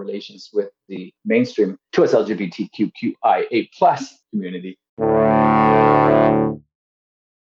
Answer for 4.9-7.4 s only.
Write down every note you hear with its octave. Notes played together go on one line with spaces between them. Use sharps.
D2 A2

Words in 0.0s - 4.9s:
relations with the mainstream 2S LGBTQIA plus community.